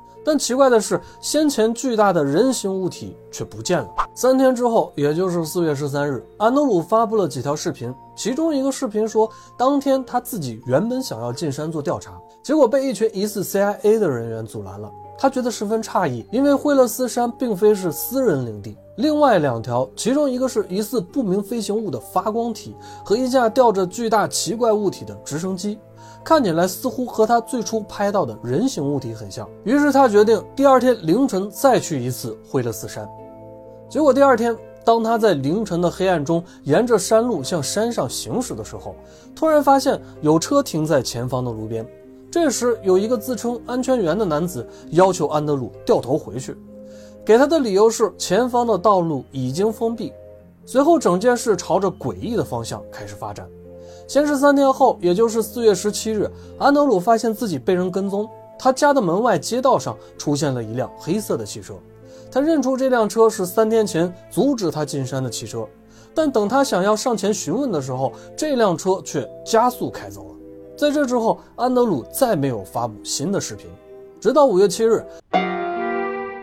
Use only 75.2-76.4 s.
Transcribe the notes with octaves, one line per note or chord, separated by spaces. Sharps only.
F#3 F4 G4 D#5 F5 F#5
A#3 G4 B4